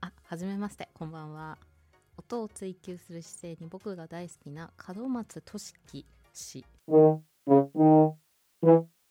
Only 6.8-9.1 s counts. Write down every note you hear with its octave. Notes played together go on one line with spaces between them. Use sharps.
D#3
C#3
D#3
E3